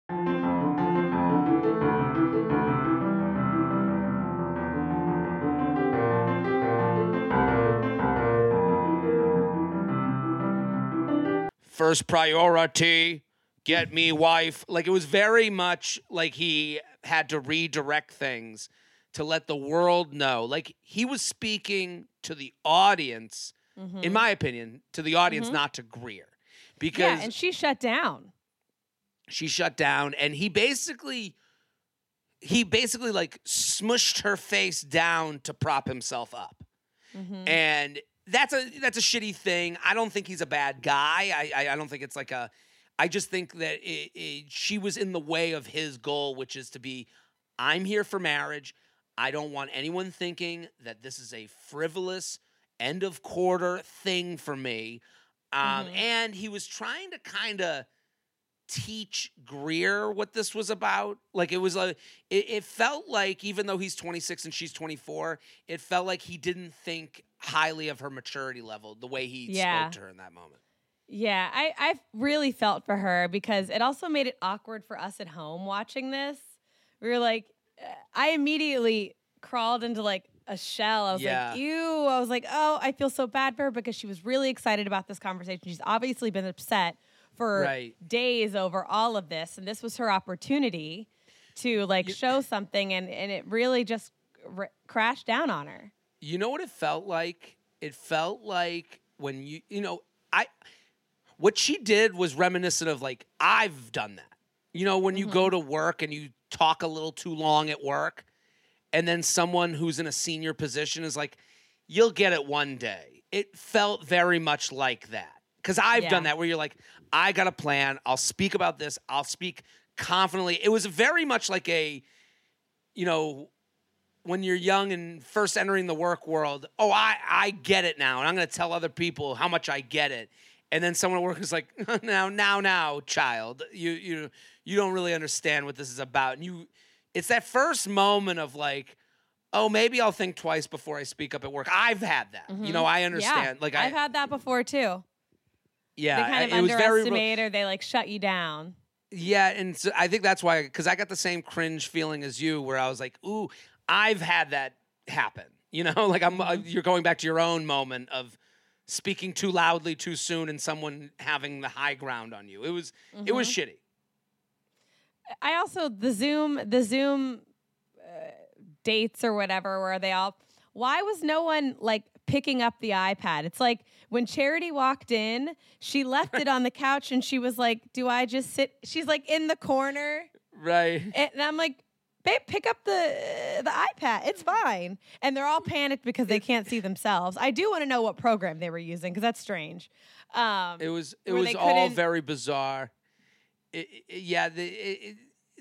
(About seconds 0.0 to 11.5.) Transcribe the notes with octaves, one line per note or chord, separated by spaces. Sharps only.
F3
C4
F2
D3
F3
C4
F2
D3
E3
A3
D2
C3
E3
A3
D2
C3
E3
G3
E2
C3
E3
G3
E2
C3
F3
E2
E2
D3
F3
E2
E2
D3
C4
G4
A#2
F3
C4
G4
A#2
F3
A3
C4
C2
A#2
A3
C4
C2
A#2
A#3
F2
F2
E3
A#3
F2
F2
E3
G3
C3
C3
E3
G3
C3
C3
E3
D4
G4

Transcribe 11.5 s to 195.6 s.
first priority, get me wife. Like it was very much like he had to redirect things to let the world know. Like he was speaking to the audience, Mm-hmm. in my opinion, to the audience, mm-hmm. not to Greer. Because Yeah, and she shut down. she shut down and he basically he basically like smushed her face down to prop himself up. Mm-hmm. And that's a that's a shitty thing. I don't think he's a bad guy. I i, I don't think it's like a i just think that it, it, she was in the way of his goal which is to be i'm here for marriage. I don't want anyone thinking that this is a frivolous end of quarter thing for me um, and he was trying to kind of teach Greer what this was about. Like it was like it, it felt like even though he's 26 and she's 24, it felt like he didn't think highly of her maturity level the way he Yeah. spoke to her in that moment. Yeah, I, I really felt for her because it also made it awkward for us at home watching this. We were like, uh, I immediately crawled into like a shell. I was Yeah. like, ew. I was like, oh, I feel so bad for her because she was really excited about this conversation. She's obviously been upset for Right. days over all of this. And this was her opportunity to like show something. And, and it really just r- crashed down on her. You know what it felt like? It felt like when you you know, I what she did was reminiscent of like I've done that. You know, when you go mm-hmm. to work and you talk a little too long at work and then someone who's in a senior position is like you'll get it one day. It felt very much like that. Cuz I've Yeah. done that where you're like I got a plan, I'll speak about this, I'll speak confidently. It was very much like a you know, when you're young and first entering the work world, oh, I, I get it now, and I'm going to tell other people how much I get it. And then someone at work is like, now, now, now, child, you you you don't really understand what this is about. And you, it's that first moment of like, oh, maybe I'll think twice before I speak up at work. I've had that. You know, I understand. Yeah, like I, I've had that before too. yeah, They kind of it was very. underestimate or they like shut you down. Yeah, and so I think that's why because I got the same cringe feeling as you, where I was like, "Ooh, I've had that happen." You know, like I'm. Uh, Mm-hmm. you're going back to your own moment of speaking too loudly too soon and someone having the high ground on you. It was. It was Mm-hmm. shitty. I also the Zoom the Zoom uh, dates or whatever where they all. Why was no one like picking up the iPad? It's like when Charity walked in, she left it on the couch and she was like, "Do I just sit?" She's like in the corner, Right. and I'm like. Babe, pick up the the iPad. It's fine. And they're all panicked because they can't see themselves. I do want to know what program they were using because that's strange. Um, It was. It was all very bizarre. It, it- yeah. The, it,